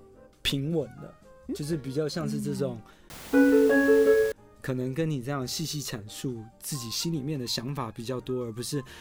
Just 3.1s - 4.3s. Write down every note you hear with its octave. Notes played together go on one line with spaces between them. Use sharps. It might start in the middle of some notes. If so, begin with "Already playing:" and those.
C#4 B4
A4
C#4 C#5
A4
A4 C#5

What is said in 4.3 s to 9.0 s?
可能跟你这样细细阐述自己心里面的想法比较多，而不是